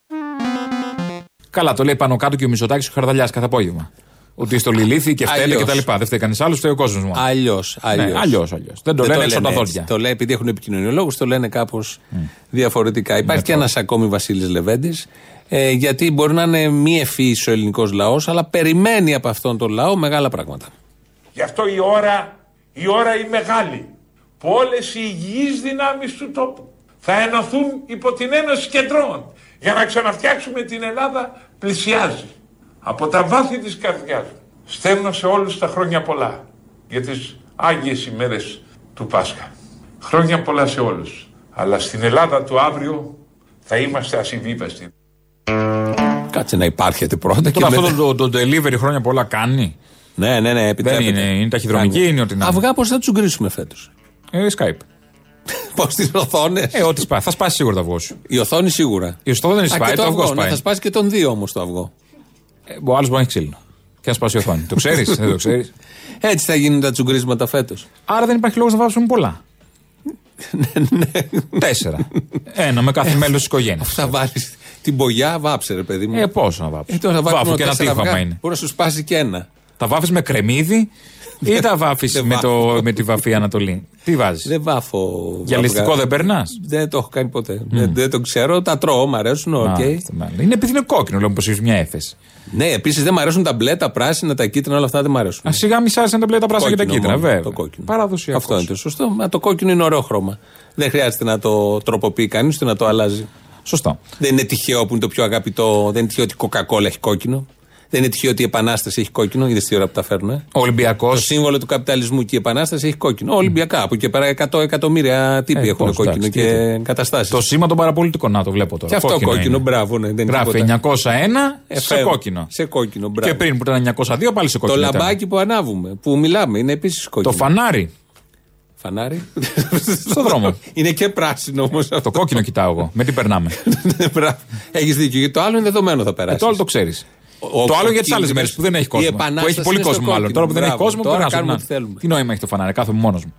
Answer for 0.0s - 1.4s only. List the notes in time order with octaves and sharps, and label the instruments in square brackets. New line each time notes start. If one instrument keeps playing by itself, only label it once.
[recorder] D#4
D4
C#4
[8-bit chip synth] A#3
[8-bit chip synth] B3 [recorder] C4
[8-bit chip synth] B3
F3